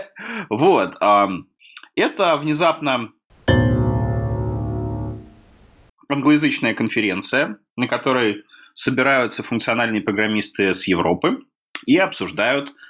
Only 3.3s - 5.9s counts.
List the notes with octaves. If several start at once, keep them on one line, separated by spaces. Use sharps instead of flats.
D1 B1 C5 A6 F#7 G7